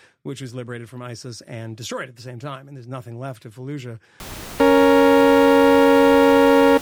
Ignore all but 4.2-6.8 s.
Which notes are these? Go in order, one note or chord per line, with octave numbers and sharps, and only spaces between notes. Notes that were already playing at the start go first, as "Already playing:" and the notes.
C#4 A#4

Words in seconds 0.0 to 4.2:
which was liberated from ISIS and destroyed at the same time. And there's nothing left of Fallujah,